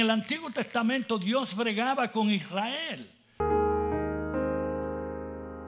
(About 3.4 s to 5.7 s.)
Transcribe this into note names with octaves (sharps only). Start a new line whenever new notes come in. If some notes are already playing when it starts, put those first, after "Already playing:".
Already playing: D#2 G#4 A#4
D#3 G#3 G#4
D#2 D#4
D#3 G#3 C4